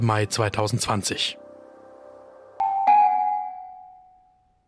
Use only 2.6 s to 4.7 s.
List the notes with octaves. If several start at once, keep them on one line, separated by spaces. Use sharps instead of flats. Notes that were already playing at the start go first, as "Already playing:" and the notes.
Already playing: G5 A5
F#5 G#5